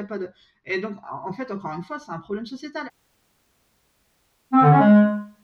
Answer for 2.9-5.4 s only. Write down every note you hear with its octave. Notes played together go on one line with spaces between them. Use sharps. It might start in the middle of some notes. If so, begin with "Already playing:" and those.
C4
D3
C#4
G#3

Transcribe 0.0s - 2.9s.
n'y a pas de. Et donc, en fait, encore une fois, c'est un problème sociétal.